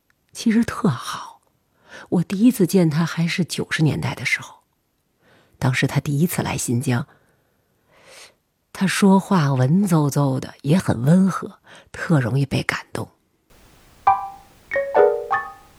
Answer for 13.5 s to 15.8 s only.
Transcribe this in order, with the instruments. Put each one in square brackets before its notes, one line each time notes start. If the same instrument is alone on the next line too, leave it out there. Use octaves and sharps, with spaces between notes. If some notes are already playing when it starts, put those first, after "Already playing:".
[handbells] G5 G#5 B5 C6 D6
C#5 A#6 C#7
G#4 A#4 B4 D5 F#5 A5
G5 G#5 C#6 D#6 A6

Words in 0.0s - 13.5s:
其实特好。我第一次见他还是九十年代的时候，当时他第一次来新疆。他说话文绉绉的，也很温和，特容易被感动。